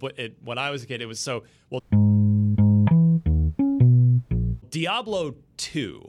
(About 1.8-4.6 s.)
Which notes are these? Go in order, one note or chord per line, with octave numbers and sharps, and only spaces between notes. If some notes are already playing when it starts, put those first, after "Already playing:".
G#2
G#2
E3
D#2
C#4
B2
A#1